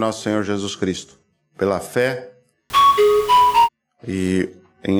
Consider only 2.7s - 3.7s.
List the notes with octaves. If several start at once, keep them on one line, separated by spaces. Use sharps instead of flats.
C#6
G#4
B5
A#5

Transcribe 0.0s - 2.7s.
nosso Senhor Jesus Cristo, pela fé